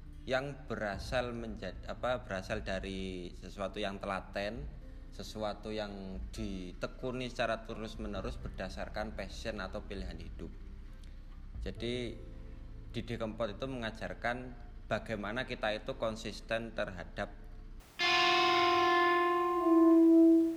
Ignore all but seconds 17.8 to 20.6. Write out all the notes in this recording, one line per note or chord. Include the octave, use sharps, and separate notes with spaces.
F4 F#4
E4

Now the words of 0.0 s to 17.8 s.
yang berasal menjadi apa berasal dari sesuatu yang telaten sesuatu yang ditekuni secara terus-menerus berdasarkan passion atau pilihan hidup. Jadi Didi Kempot itu mengajarkan bagaimana kita itu konsisten terhadap